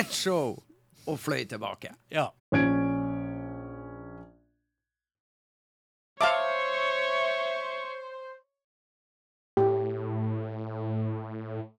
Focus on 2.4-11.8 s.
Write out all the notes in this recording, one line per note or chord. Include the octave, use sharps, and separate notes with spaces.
A#1 C#4 G#6 D7
C5 C#5 E5 F5 A5 C#6 D6
A2 G4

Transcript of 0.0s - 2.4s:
ett show og fløy tilbake. Ja.